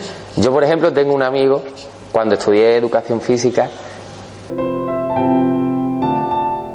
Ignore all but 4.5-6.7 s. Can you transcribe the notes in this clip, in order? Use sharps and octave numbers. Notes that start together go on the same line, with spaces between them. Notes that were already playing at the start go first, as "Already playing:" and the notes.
Already playing: C3 F3 C4 E4 B4
C5
E5
A5
C3 F3 C4 E4 G5
D3 A3 D4 F4 A5
A5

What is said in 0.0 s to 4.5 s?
Yo, por ejemplo, tengo un amigo, cuando estudié educación física,